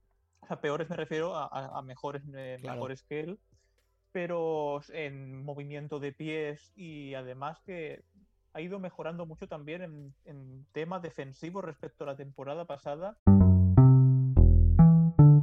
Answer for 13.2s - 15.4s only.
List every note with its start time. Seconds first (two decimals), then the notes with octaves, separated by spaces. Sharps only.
13.27 G2
13.41 F#2
13.77 C3
14.37 E1
14.79 E3
15.19 D3